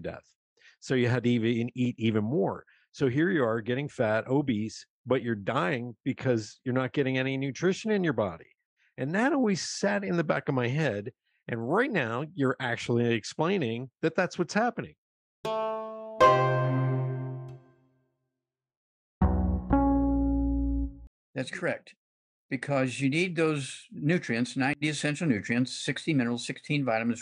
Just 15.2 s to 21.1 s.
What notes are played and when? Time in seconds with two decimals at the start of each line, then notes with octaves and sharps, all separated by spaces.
15.45 A3
16.21 C3 F4 G4 C5 D#5 C6
19.22 B1 E2 F#3
19.70 A#1 C#4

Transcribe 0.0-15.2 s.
death. So you had to even eat even more. So here you are getting fat, obese, but you're dying because you're not getting any nutrition in your body. And that always sat in the back of my head. And right now, you're actually explaining that that's what's happening.